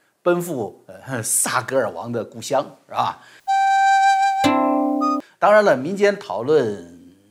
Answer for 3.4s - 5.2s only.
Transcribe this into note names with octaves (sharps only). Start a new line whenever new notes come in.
G5
C4 D4 E4
D#6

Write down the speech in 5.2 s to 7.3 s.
当然了，民间讨论。